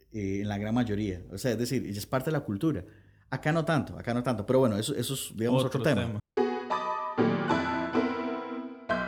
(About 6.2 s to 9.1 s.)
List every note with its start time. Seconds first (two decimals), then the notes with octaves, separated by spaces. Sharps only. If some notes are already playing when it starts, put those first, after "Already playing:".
6.37 B3 F#4 G#4
6.70 D#5 A5 B5 D6 D#6 A6
7.18 A#2 D#3 F#3 A3 G4
7.48 F2 E4 A5 F#6
7.93 B3 C4 E4 A#4
8.89 B1 E5 C6 G6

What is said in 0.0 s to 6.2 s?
eh, en la gran mayoría. O sea, es decir, es parte de la cultura. Acá no tanto, acá no tanto. Pero bueno, eso, eso es, digamos, otro, otro tema, tema.